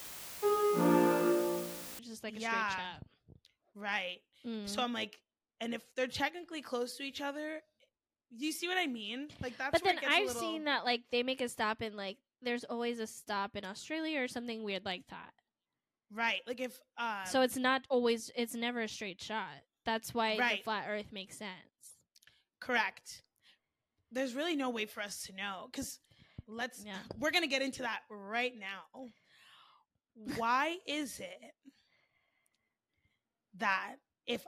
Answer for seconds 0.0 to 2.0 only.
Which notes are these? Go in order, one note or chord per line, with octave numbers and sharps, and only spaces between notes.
G#4
F3 A#3 D4